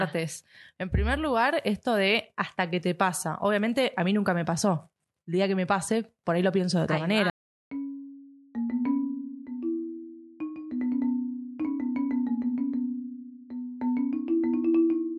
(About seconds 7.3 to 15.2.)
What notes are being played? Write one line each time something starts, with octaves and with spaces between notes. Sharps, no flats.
C#4
A#3
B3
C#4
B3
E4
D#4
D#4
B3
B3
C#4
B3
D#4
C#4
B3
C#4
B3
A#3
B3
C#4
B3
B3
B3
C#4
D#4
E4
B3
D#4
E4
E4
D#4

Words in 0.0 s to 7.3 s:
partes. En primer lugar, esto de hasta que te pasa. Obviamente, a mí nunca me pasó. El día que me pase, por ahí lo pienso de otra Ahí manera.